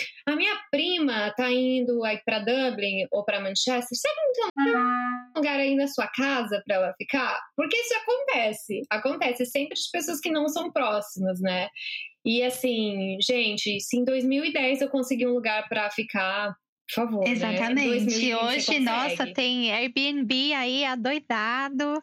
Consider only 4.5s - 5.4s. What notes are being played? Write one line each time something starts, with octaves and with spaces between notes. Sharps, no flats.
C#4
A#4
B3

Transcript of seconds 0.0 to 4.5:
a minha prima tá indo aí para Dublin ou para Manchester, que não tem um